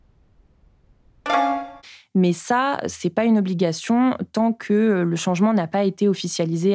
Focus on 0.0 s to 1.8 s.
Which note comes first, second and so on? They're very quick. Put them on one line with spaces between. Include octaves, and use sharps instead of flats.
D4 F5 C#4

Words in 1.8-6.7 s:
Mais ça, c'est pas une obligation tant que euh, le changement n'a pas été officialisé